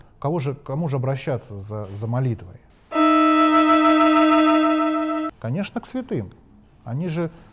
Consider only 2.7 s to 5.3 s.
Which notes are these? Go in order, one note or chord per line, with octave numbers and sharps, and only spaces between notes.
D#4 E5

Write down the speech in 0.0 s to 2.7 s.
кого же, кому же обращаться за, за молитвой?